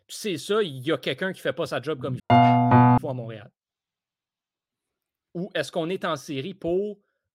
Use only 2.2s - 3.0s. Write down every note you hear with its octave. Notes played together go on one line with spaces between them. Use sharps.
B2 F5
B2